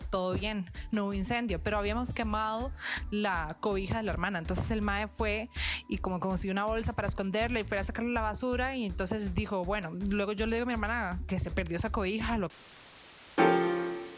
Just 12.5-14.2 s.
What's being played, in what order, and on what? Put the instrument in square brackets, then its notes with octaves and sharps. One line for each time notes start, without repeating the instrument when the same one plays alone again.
[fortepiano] F3 C#4 F4 G4 A4 A#4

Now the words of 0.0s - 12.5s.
Todo bien, no hubo incendio, pero habíamos quemado la cobija de la hermana. Entonces el mae fue y como consiguió una bolsa para esconderla y fue a sacarle la basura y entonces dijo, bueno, luego yo le digo a mi hermana que se perdió esa cobija, lo